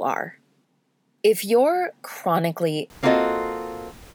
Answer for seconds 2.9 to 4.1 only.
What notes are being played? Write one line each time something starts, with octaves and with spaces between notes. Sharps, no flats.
A#3 C4 F4 F#4 A4 D#5